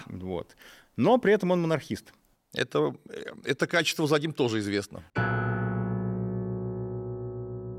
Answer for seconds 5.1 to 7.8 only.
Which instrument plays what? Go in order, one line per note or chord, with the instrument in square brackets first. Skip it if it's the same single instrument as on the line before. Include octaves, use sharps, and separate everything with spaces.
[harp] B1 A#2 G#4 A4 F#6 D7